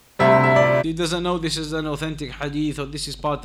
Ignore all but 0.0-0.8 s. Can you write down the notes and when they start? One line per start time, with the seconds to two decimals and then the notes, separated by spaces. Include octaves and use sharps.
0.19 D2 C3 G3 C4 E5
0.44 E5
0.56 D5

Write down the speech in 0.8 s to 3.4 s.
he doesn't know this is an authentic hadith or this is part